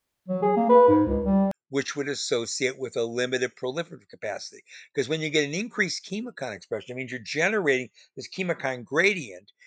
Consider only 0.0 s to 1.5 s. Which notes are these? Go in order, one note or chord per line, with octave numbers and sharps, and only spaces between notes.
F#3
G#4
A#3
B4
G#2
C#2
G3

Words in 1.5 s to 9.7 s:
which would associate with a limited proliferative capacity. Because when you get an increased chemokine expression, it means you're generating this chemokine gradient,